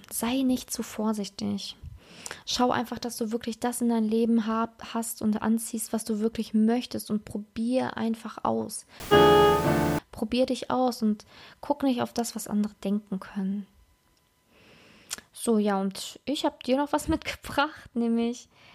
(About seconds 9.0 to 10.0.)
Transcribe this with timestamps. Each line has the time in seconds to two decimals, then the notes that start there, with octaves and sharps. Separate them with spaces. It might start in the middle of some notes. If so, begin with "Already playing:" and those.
9.11 E2 D3 F3 A3 D4 G#4
9.64 E2 D3 F3 A3 D4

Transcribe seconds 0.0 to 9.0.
Sei nicht zu vorsichtig. Schau einfach, dass du wirklich das in dein Leben hab, hast und anziehst, was du wirklich möchtest und probier einfach aus.